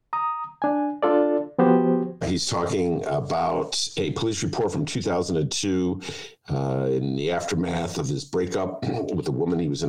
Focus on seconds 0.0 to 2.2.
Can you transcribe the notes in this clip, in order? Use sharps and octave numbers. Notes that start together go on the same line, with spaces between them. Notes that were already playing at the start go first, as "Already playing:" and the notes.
A#5 D#6
D4 G#5
D4 F4 A4 D5
F3 B3 F#4 G4 C5